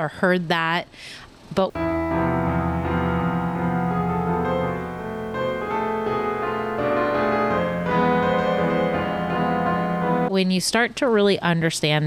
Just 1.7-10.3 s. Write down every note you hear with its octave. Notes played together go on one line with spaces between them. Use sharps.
E2 E4
C3 F3 B3 E4
E2
C3 F3 B3
E2
C3 F3 B3
E2 G#4
A4
C3 F3 B3 A4
C5
B2
A3
B2 C5
G#4
A3 A4
B2 G#4
A3 F4
B2 D4
F4
A3 G#4
G#4
F2 C5
E3 G#3 B3 B4
F2 C5
C5
D5
E3 G#3 B3
C5
F2 F4
E3 G#3 B3 F4
F2 F4
E3 G#3 B3 B4